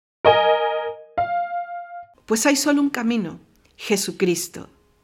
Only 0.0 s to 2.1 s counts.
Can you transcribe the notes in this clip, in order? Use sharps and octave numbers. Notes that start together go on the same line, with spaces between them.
A#4 D#5 G#5
F5